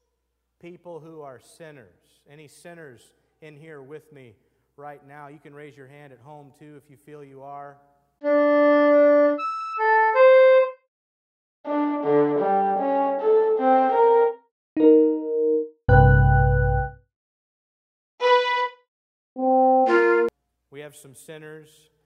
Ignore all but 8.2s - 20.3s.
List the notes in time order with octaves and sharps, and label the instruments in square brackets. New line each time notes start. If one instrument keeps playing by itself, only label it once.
[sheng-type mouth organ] D4
E6
A4
C5
[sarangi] D4
D3
G3
C#4
A4
C4
A#4
[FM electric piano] D#4 A#4
A#1 G2 C3 B4 G5 F#6
[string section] B4
[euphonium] C4
[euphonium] A#3 [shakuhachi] F4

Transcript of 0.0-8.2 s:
people who are sinners. Any sinners in here with me right now? You can raise your hand at home too if you feel you are.